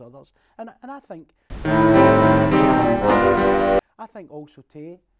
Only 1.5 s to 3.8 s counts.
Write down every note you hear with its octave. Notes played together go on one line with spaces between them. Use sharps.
A2 D#3
G3 C4 D#4 G4
D#3
C#3 G3 C4 D#4 G4
C3
B2
A#2 G3
G#2
B3 D4 F4 A#4
G2
G2 G3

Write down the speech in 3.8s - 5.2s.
I think also too,